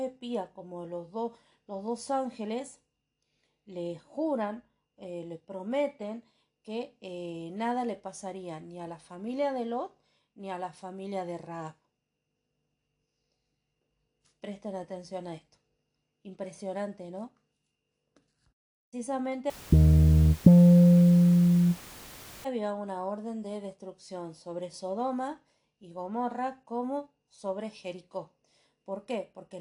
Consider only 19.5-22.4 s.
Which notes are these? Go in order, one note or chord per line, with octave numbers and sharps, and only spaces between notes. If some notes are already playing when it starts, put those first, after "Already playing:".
D#2
F3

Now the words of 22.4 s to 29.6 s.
había una orden de destrucción sobre Sodoma y Gomorra como sobre Jericó. ¿Por qué? Porque